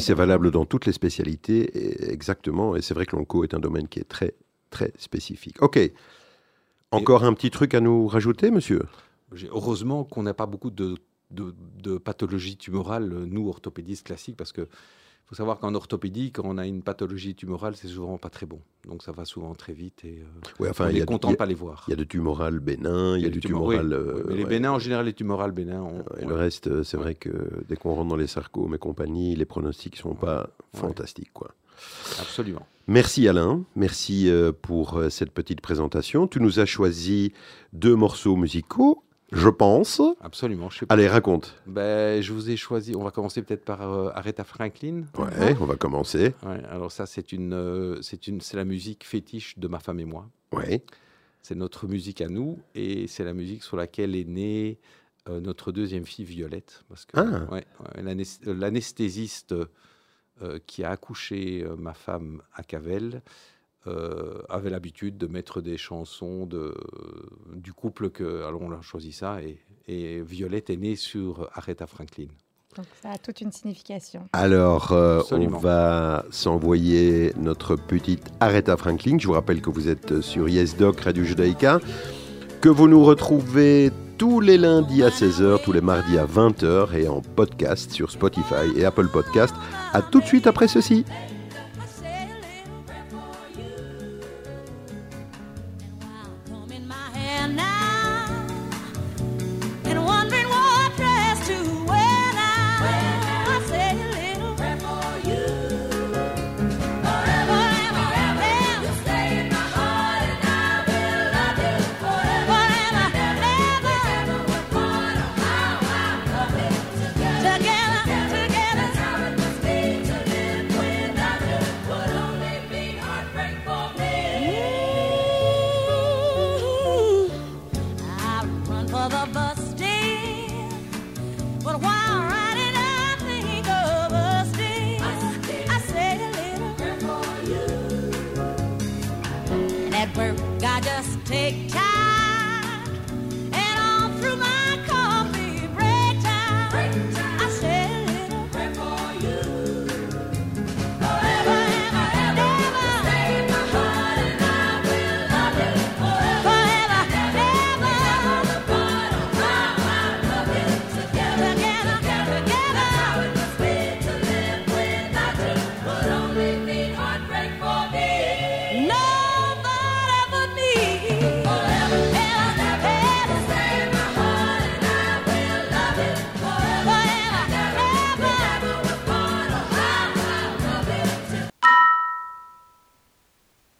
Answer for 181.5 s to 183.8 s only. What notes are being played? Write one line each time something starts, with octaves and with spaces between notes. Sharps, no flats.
B5 E6 A#6